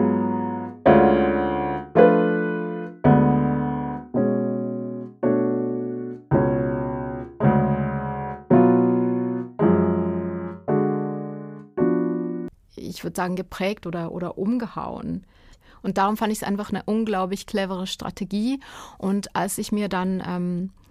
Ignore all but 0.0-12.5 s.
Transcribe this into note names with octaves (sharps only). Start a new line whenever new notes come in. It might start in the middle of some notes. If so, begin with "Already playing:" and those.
Already playing: G#2 F#3 B3 F4 G#4
D2 D3 G#3 C#4 F4
F3 A3 D4 F4 B4
D2 D3 G#3 B3
B2 G#3 C#4
B2 A3 D4 F#4 C#5
C#2 B2 G#3 C#4
D2 C#3 G#3
B2 F#3 B3 F4
F#2 F3 G#3
D3 G#3 D4 F#4
F3 B3 D4 F#4